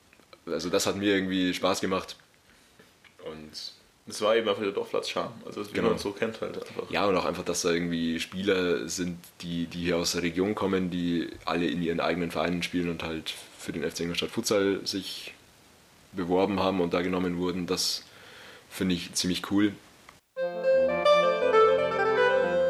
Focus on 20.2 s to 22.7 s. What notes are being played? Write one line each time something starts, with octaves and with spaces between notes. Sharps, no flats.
F3 C5
A3
C5
E2
F3 D5
F3 D5
A3 C5
F2 B4
F2 A4
C5
C3 D5
G3 A4
G4
G3 A4
B4
E2 C5
F3